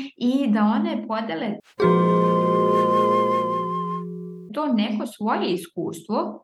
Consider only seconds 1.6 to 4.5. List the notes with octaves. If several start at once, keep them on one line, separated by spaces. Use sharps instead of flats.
A#2 F3 G#3 F#4 G#4 C5 C6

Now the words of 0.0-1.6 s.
i da one podele